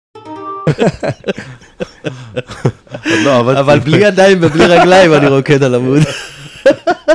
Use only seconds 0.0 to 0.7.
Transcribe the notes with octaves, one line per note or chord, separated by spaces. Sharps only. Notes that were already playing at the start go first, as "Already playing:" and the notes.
A4
D#4
G4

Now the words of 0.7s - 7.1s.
לא, אבל... בלי ידיים ובלי רגליים אני רוקד על עמוד.